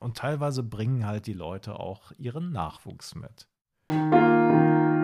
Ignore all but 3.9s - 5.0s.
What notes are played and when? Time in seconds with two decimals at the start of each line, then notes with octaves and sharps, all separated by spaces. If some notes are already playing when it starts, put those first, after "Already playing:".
Already playing: D#3
4.12 A#3 F4
4.50 D#3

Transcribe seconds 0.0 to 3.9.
Und teilweise bringen halt die Leute auch ihren Nachwuchs mit.